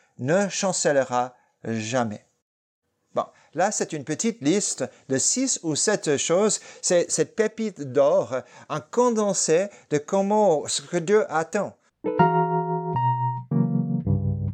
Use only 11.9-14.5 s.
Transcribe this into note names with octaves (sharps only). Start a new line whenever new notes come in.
D#4 A4 B4
E3 F#4 G#4 F5 A#5 F6
B2 A#5
C#3 E3 F#3 A#3
C2 G2 C#3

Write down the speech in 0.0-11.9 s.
ne chancellera jamais. Bon, là, c'est une petite liste de six ou sept choses. C'est cette pépite d'or, un condensé de comment, ce que Dieu attend.